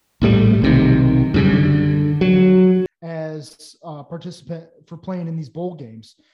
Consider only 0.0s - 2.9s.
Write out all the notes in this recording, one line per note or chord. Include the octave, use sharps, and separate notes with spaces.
A#1 A2 G3 A3
B1 C3 D#3
F#2 C#3 G3
D3
F#3